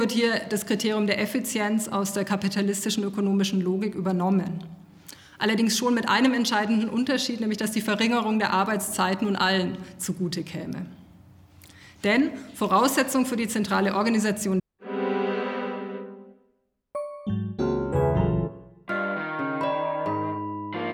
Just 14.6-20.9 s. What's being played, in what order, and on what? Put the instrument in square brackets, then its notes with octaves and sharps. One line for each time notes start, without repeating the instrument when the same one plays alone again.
[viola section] G3 G#3 B3 C4
[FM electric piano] D5 C#6
G#2 F#3 G#3
[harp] C#2 F6 [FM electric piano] A#3 C4 F#4
[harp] E2 C#3 E4 [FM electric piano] B4 G#5
[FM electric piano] A1 A#2 F#3 [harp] F4 A4 A#5
[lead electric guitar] G2 [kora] F4 [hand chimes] D#5 F6
[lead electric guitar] D#3
[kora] C#3
[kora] C5 [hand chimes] D5 B5
[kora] G#2 [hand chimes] B5
[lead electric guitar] F3 A#3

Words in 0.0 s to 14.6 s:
wird hier das Kriterium der Effizienz aus der kapitalistischen ökonomischen Logik übernommen. Allerdings schon mit einem entscheidenden Unterschied, nämlich dass die Verringerung der Arbeitszeit nun allen zugute käme. Denn Voraussetzung für die zentrale Organisation